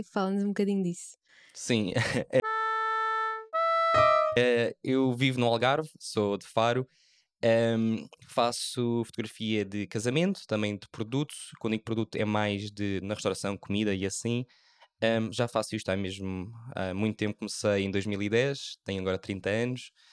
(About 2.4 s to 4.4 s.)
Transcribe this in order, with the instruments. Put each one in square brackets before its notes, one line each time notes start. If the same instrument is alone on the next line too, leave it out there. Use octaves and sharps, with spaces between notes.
[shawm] A4
E5
[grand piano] D#5 D6